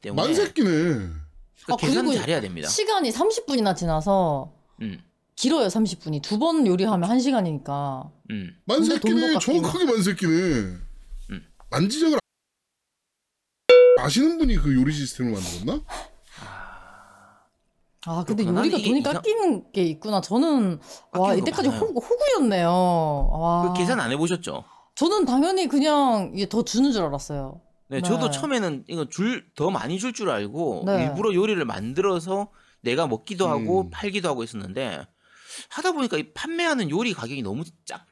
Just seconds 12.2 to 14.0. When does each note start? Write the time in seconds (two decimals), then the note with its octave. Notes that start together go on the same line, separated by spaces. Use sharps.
13.69 B4